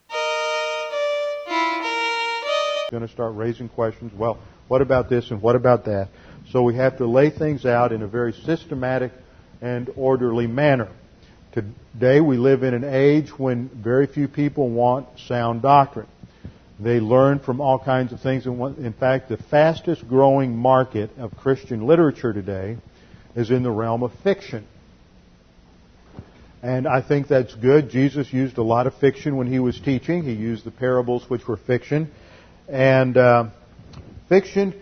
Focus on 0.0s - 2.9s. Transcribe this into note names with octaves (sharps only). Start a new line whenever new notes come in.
A#4 D#5
D5
E4 F4
A#4
D5 D#5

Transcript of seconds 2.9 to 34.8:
going to start raising questions. Well, what about this and what about that? So we have to lay things out in a very systematic and orderly manner. Today we live in an age when very few people want sound doctrine. They learn from all kinds of things. In fact, the fastest growing market of Christian literature today is in the realm of fiction. And I think that's good. Jesus used a lot of fiction when he was teaching. He used the parables, which were fiction. And uh, fiction